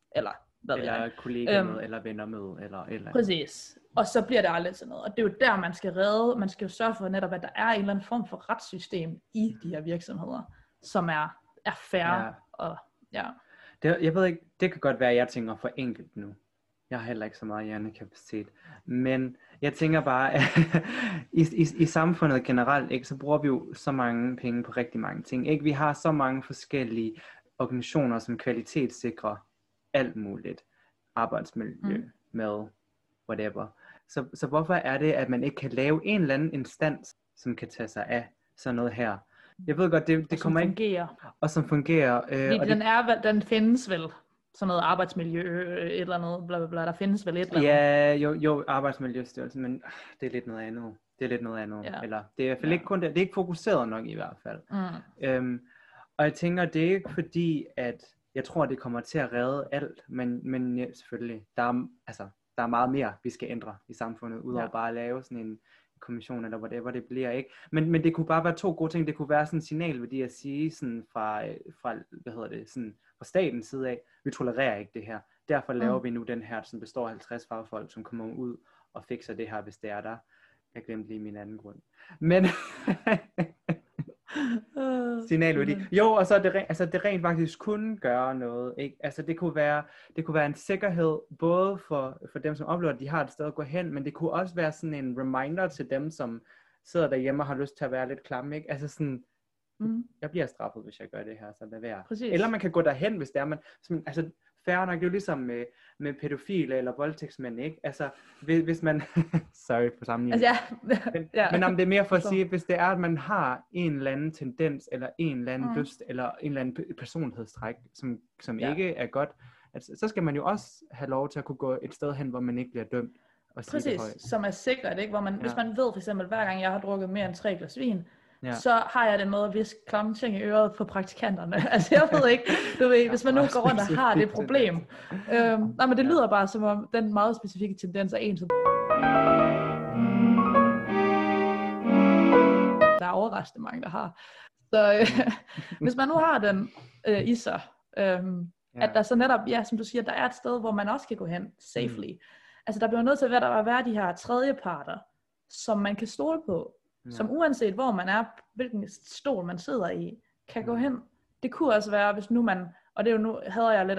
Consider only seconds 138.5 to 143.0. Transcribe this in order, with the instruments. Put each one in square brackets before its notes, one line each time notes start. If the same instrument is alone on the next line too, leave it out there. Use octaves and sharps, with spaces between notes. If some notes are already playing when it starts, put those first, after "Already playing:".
Already playing: [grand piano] B4 B5
C#5 C#6
[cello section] D#3 A#3 C#4 E4 G4 [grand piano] D#5 D#6
[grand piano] G5 G6
E5 E6
E5 E6
D#5 D#6
[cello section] B2 G3 A#3
[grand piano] C#6
D#6
C#5 C#6
[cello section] G#3 D#4 G4
G3 A#3 C#4 E4
[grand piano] B4 B5
D#5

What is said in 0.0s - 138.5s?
Eller hvad ved. Eller kollegaer Øhm, med, eller venner med, eller eller. Præcis. Og så bliver det aldrig til noget. Og det er jo der, man skal redde. Man skal jo sørge for netop, at der er en eller anden form for retssystem i de her virksomheder, som er, er fair. Ja. Ja. Og, ja. Det, jeg ved ikke, det kan godt være, at jeg tænker for enkelt nu. Jeg har heller ikke så meget hjernekapacitet. Men jeg tænker bare, at i, i, i samfundet generelt, ikke, så bruger vi jo så mange penge på rigtig mange ting. Ikke? Vi har så mange forskellige organisationer, som kvalitetssikrer alt muligt. Arbejdsmiljø, Mm. med whatever. Så, så hvorfor er det, at man ikke kan lave en eller anden instans, som kan tage sig af sådan noget her? Jeg ved godt, det, det og kommer ikke, fungerer. og som fungerer. Øh, Fordi og den, det, er, den findes vel. Sådan noget arbejdsmiljø, øh, et eller andet, bla bla bla. Der findes vel et eller andet. Ja, jo, jo, Arbejdsmiljøstyrelsen, men ah, det er lidt noget andet. Det er lidt noget andet. Ja. Eller, det er i hvert fald Ja. ikke kun det. Det er ikke fokuseret nok i hvert fald. Mm. Øhm, og jeg tænker, det er ikke fordi, at jeg tror, det kommer til at redde alt, men, men ja, selvfølgelig, der er, altså, der er meget mere, vi skal ændre i samfundet, udover Ja. bare at lave sådan en kommission, eller whatever det bliver, ikke? Men, men det kunne bare være to gode ting. Det kunne være sådan en signalværdi at sige sådan fra, øh, fra, hvad hedder det, sådan fra statens side af, vi tolererer ikke det her. Derfor laver Mm. vi nu den her, som består af 50 fagfolk, som kommer ud og fikser det her, hvis det er der. Jeg glemte lige min anden grund. Men signalværdi. men- Jo, og så er det, re- altså det rent faktisk kunne gøre noget. Ikke? Altså det kunne, være, det kunne være en sikkerhed, både for, for dem, som oplever, at de har et sted at gå hen, men det kunne også være sådan en reminder til dem, som sidder derhjemme og har lyst til at være lidt klamme. Ikke? Altså sådan, Mm. jeg bliver straffet, hvis jeg gør det her, så lad være. Præcis. Eller man kan gå derhen, hvis det er, man, altså færre nok, det er jo ligesom med, med pædofile eller voldtægtsmænd, ikke? Altså, hvis, hvis man, sorry for sammenligning. Altså, ja. Men, ja. men om det er mere for at sige, hvis det er, at man har en eller anden tendens, eller en eller anden Mm. lyst, eller en eller anden pe- personlighedstræk, som, som Ja. ikke er godt, altså, så skal man jo også have lov til at kunne gå et sted hen, hvor man ikke bliver dømt og sige det Præcis, højt. som er sikkert, ikke? Hvor man, ja. Hvis man ved for eksempel, hver gang jeg har drukket mere end tre glas vin, Ja. så har jeg det med at viske klamme ting i øret på praktikanterne. altså jeg ved ikke, du ved, hvis man nu går rundt og har det problem. Øhm, nej, men det lyder bare som om, den meget specifikke tendens er en, som